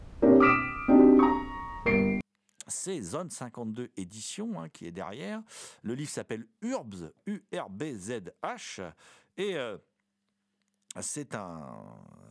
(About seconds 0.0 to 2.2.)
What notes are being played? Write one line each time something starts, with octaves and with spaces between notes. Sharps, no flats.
C4 D4 E4 G4 A#4 C#5
D6 D#6 F6 B6 D7 E7
C4 D4 D#4 F#4 G4
A#5 C#6
G1 A#4 C7 D7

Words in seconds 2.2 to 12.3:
c'est Zone 52 édition hein, qui est derrière. Le livre s'appelle Urbz, U-R-B-Z-H, et euh, c'est un,